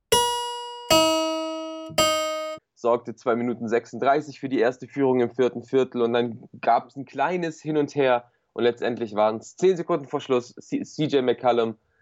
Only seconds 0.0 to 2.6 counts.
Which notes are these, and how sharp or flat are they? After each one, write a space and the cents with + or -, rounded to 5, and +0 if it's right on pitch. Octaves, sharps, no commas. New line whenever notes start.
B4 -45
D#4 +45
D#4 +5